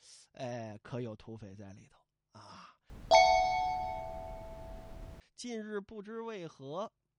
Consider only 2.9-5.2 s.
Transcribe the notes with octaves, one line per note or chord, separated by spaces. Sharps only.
E5 F#5 A5 C#7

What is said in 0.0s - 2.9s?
哎，可有土匪在里头啊。